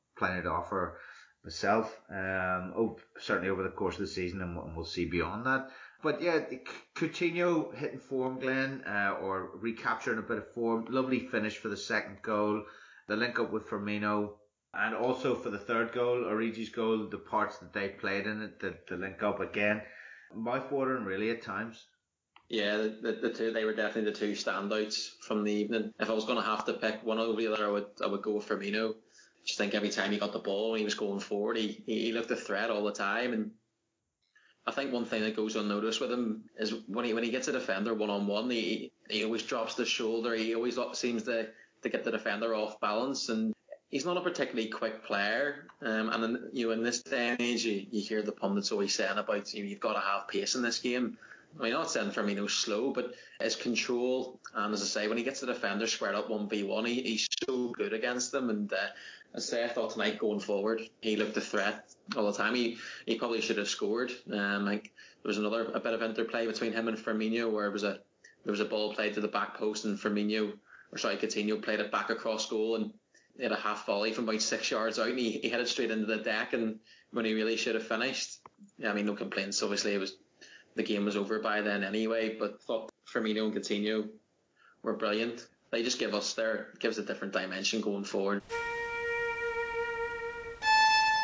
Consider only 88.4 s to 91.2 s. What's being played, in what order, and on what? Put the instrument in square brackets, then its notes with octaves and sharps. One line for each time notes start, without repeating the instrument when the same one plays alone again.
[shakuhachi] A#4
[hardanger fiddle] A5